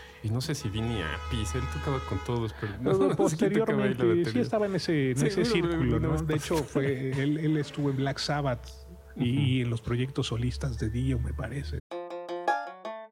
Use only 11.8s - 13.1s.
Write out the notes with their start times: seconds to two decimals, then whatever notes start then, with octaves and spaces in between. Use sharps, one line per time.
11.91 F3
12.10 F3
12.29 F3
12.48 D4 F5 G#5
12.67 F#3
12.85 A3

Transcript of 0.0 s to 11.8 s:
Y no sé si Vinny Appice, él tocaba con todos, pero no, posteriormente sí estaba en ese, en ese círculo, ¿no? De hecho, fue, él, él estuvo en Black Sabbath y, en los proyectos solistas de Dio, me parece.